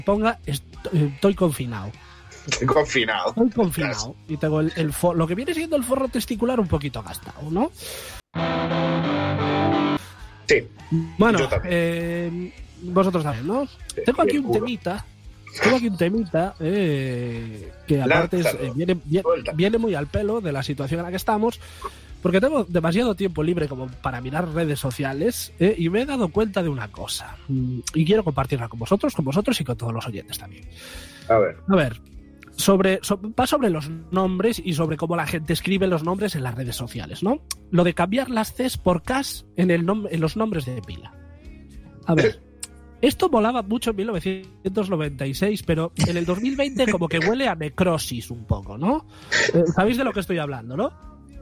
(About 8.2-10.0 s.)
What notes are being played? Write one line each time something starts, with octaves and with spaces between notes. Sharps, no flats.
E2 E3 C4 E4
E2 E3 C4 E4 C5
G2 D3 G3 D4
G2 D3 G3 D4 A4
G4
E4
D3 G3 D4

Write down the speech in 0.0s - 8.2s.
ponga eh, estoy confinado. Estoy confinado. Estoy confinado y tengo el, el lo que viene siendo el forro testicular un poquito gastado, ¿no?